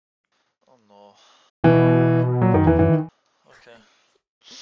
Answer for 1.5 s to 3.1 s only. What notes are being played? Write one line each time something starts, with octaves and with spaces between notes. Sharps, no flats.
B2 E3
A#2 F#3
F#2 D#3
E2 E3
F#2 E3
D#3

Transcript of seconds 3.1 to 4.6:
Okay.